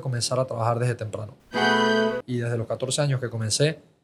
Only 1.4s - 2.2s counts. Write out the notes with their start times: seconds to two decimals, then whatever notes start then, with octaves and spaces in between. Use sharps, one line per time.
1.54 B2 A3 G#4 B4 F#5 B5 G6